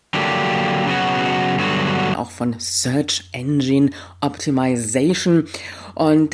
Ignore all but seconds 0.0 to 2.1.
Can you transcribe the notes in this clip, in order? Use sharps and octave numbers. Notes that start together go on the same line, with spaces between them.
D3 F#3 A#3 D4 G4
C#3 F#3 B3 F#4
G2 D3 F#3 B3 F#4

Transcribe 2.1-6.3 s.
auch von Search Engine Optimization. Und